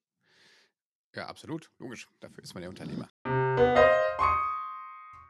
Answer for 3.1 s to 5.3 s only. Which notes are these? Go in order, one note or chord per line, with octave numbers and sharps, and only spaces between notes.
C3
B3
C5 D#5 F5
C6 C#6 D#6 C#7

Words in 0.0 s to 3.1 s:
Ja, absolut, logisch. Dafür ist man ja Unternehmer.